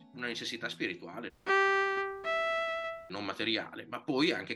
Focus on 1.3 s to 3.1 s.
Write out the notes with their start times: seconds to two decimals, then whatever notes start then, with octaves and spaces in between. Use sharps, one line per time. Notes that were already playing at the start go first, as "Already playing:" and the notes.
1.47 G4
2.25 E5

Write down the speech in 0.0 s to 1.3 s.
una necessità spirituale,